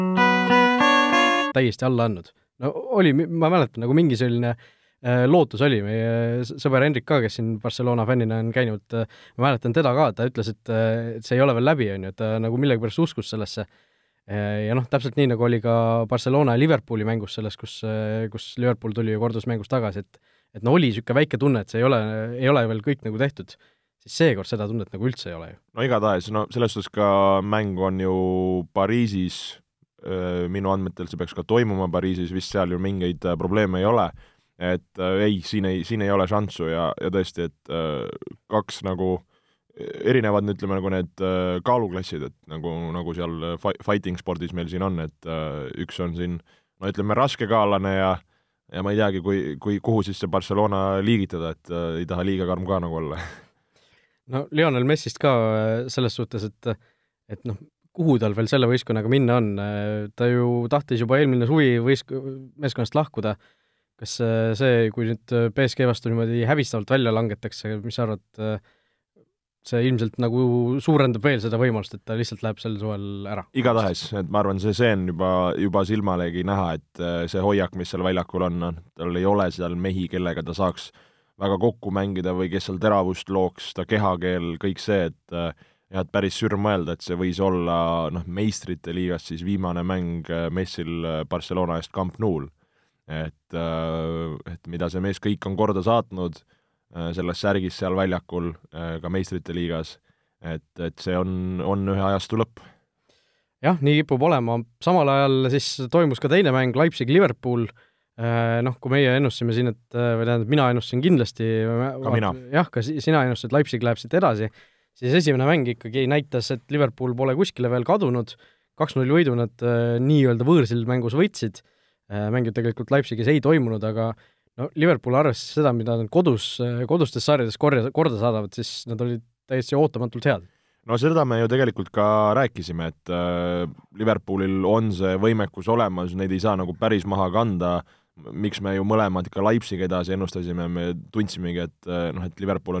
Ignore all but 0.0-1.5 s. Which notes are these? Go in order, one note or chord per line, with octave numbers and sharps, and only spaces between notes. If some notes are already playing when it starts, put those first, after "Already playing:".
Already playing: F#3
B3 B4
B3 B4
D4 C#5
F4 C#5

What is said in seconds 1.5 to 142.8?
täiesti alla andnud. no oli, ma mäletan, nagu mingi selline Äh, lootus oli, meie sõber Hendrik ka, kes siin Barcelona fännina on käinud, äh, ma mäletan teda ka, ta ütles, et, et see ei ole veel läbi, on ju, ta nagu millegipärast uskus sellesse. Ja noh, täpselt nii, nagu oli ka Barcelona ja Liverpooli mängus selles, kus, kus Liverpool tuli ju kordusmängus tagasi, et et no oli niisugune väike tunne, et see ei ole, ei ole veel kõik nagu tehtud, siis seekord seda tunnet nagu üldse ei ole ju. no igatahes, no selles suhtes ka mäng on ju Pariisis, minu andmetel see peaks ka toimuma Pariisis, vist seal ju mingeid probleeme ei ole et äh, ei, siin ei, siin ei ole šanssu ja, ja tõesti, et äh, kaks nagu erinevad, ütleme nagu need äh, kaaluklassid, et nagu, nagu seal fighting spordis meil siin on, et äh, üks on siin no ütleme, raskekaalane ja ja ma ei teagi, kui, kui, kuhu siis see Barcelona liigitada, et äh, ei taha liiga karm ka nagu olla. no Lionel Messist ka äh, selles suhtes, et et noh, kuhu tal veel selle võistkonnaga minna on, ta ju tahtis juba eelmine suvi võist-, meeskonnast lahkuda kas see, kui nüüd BSG vastu niimoodi häbistavalt välja langetakse, mis sa arvad, äh, see ilmselt nagu suurendab veel seda võimalust, et ta lihtsalt läheb sel suvel ära? igatahes, et ma arvan, see, see on juba, juba silmalegi näha, et see hoiak, mis seal väljakul on, noh, tal ei ole seal mehi, kellega ta saaks väga kokku mängida või kes seal teravust looks, ta kehakeel, kõik see, et jah, et päris sürm mõelda, et see võis olla noh, meistrite liigas siis viimane mäng Messil Barcelona eest Camp Nou'l et, äh, et mida see mees kõik on korda saatnud äh, selles särgis seal väljakul, äh, ka meistrite liigas, et, et see on, on ühe ajastu lõpp. jah, nii kipub olema, samal ajal siis toimus ka teine mäng, Leipzig-Liverpool, noh, kui meie ennustasime siin, et või tähendab, mina ennustasin kindlasti ka mina. jah, ka sina ennustasid, Leipzig läheb siit edasi, siis esimene mäng ikkagi näitas, et Liverpool pole kuskile veel kadunud, kaks-null võidu nad nii-öelda võõrsil mängus võitsid. Äh, mängud tegelikult Leipzigis ei toimunud, aga no Liverpool arvestades seda, mida nad kodus, kodustes sarjades korja, korda saadavad, siis nad olid täiesti ootamatult head. no seda me ju tegelikult ka rääkisime, et äh, Liverpoolil on see võimekus olemas, neid ei saa nagu päris maha kanda, miks me ju mõlemad ka Leipzigi edasi ennustasime, me tundsimegi, et äh, noh, et Liverpool